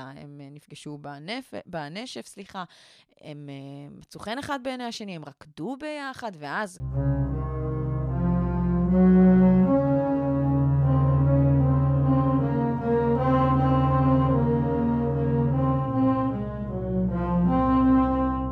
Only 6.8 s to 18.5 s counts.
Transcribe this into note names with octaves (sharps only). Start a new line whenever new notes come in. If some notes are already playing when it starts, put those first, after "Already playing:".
Already playing: C2 C3
C#3
D#3
F3
F#3
D#2 C#3 C#4
C4
C#4
C4
C4
A#3
D#2 C#3 A#3
C4
C4
A#3
A#3
C4
C2 A#2 C4
G#3
F#3
F3
C4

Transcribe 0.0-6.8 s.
הם אה, נפגשו בנפ... בנשף, סליחה, הם אה, מצאו חן אחד בעיני השני, הם רקדו ביחד, ואז